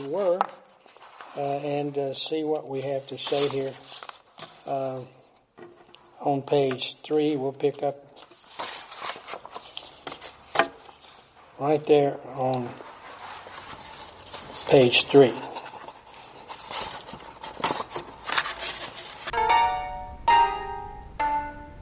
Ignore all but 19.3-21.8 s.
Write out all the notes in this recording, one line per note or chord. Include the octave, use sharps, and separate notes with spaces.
A#3 A4
D5 F#5 A#5
G4 G#4 A#5
D4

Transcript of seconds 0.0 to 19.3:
were uh, and uh, see what we have to say here. Uh, on page three, we'll pick up right there on page three.